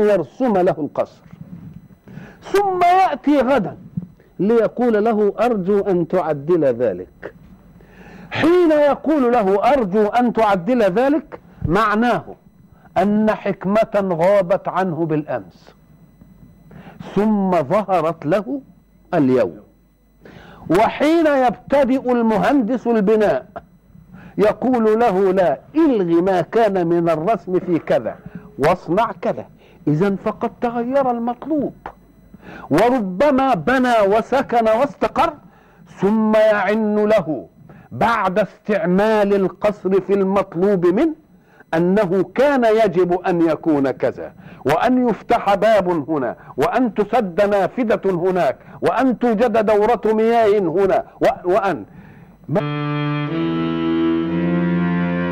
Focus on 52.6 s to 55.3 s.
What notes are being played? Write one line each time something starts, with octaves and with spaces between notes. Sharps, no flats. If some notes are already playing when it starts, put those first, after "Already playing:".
Already playing: D3
E2 E3
F2 F3